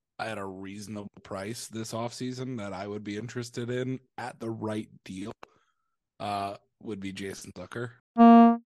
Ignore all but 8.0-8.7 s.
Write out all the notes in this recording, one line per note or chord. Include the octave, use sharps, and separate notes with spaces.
A#3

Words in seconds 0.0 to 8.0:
at a reasonable price this offseason that I would be interested in at the right deal uh, would be Jason Zucker.